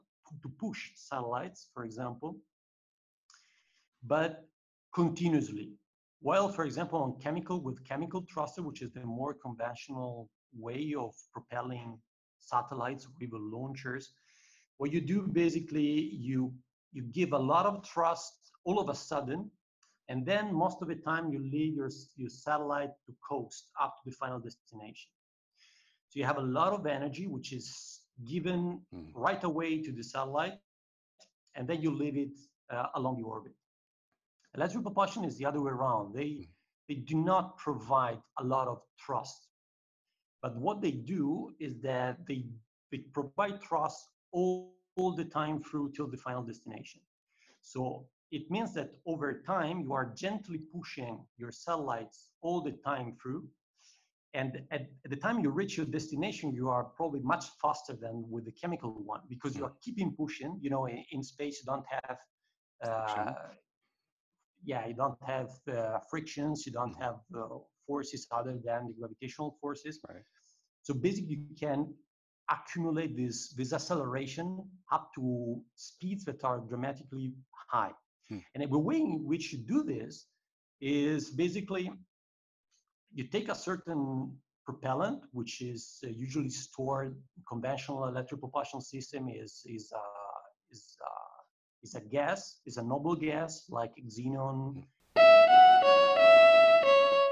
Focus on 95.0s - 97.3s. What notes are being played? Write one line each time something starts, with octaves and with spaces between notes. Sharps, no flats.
E5
F#5
C#5
E5
C#5